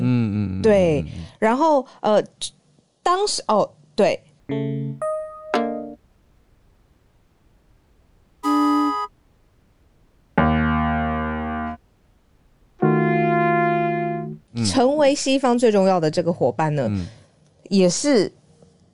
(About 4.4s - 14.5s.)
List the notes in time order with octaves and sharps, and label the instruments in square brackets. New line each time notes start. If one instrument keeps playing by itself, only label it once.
[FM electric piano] C#3 A3
D#5
[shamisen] D3 A#3
[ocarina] D4 [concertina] G#4 B5
[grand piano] D#2
[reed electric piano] D#3 A3 F#4 [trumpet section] F4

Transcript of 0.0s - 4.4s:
嗯嗯，对。然后呃。当时哦，对，